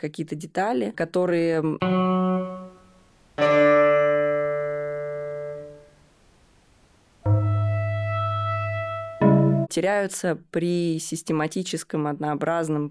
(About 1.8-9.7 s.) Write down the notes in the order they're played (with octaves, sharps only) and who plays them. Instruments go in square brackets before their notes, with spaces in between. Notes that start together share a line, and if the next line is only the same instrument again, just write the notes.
[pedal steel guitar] F#3
[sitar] D3 D5
[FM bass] G#2 [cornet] E5
[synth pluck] C#3 G#3 [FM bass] G3 [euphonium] E4